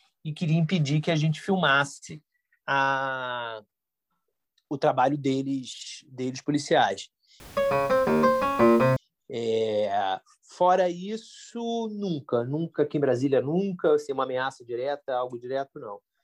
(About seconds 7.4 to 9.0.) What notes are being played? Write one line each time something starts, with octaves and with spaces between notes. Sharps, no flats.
C#5
C#3
C4
D#2
C5
C#4
A#2
C3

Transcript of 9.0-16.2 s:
É, fora isso, nunca, nunca aqui em Brasília, nunca, assim, uma ameaça direta, algo direto, não